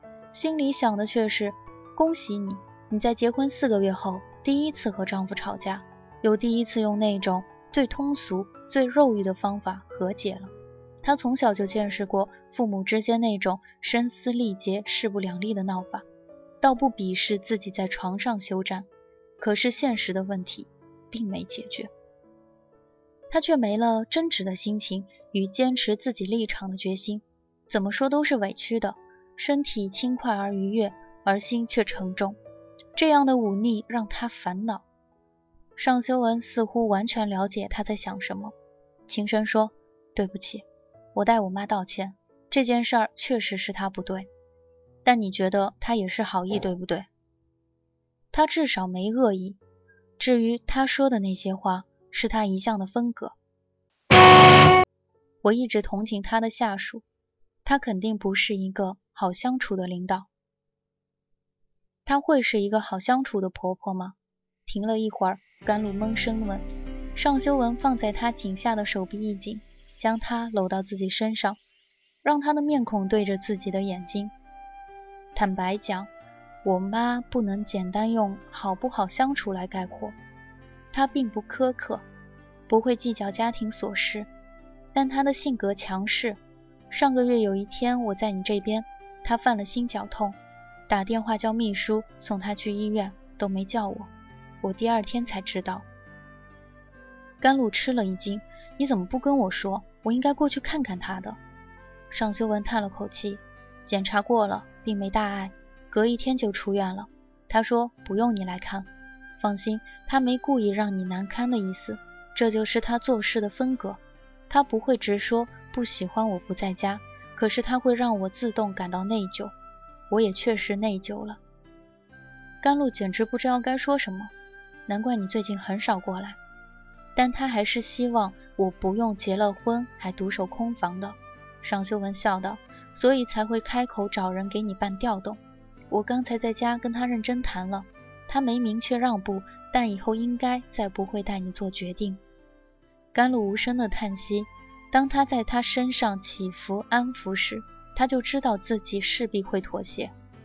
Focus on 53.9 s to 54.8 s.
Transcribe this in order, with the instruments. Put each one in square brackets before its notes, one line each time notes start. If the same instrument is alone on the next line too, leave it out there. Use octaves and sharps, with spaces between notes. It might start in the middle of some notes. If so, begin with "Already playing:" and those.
[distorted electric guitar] D2 G2 [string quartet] F#4